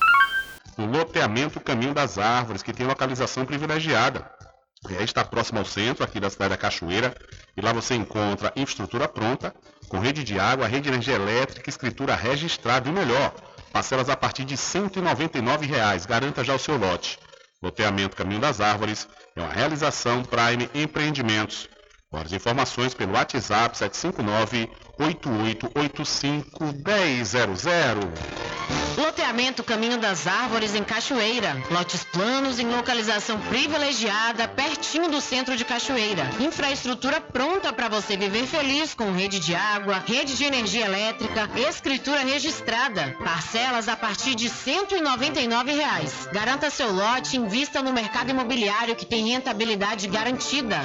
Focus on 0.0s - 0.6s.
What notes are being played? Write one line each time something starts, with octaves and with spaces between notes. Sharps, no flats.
E6
F6
C#6
G6